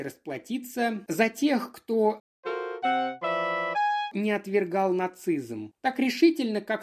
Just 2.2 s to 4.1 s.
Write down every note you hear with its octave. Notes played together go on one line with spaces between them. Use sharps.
F4 F#4 A4 A#4 C5
C3 C4 F#5
E3 F3 D5 E5 B5
G#5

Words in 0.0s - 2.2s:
расплатиться за тех, кто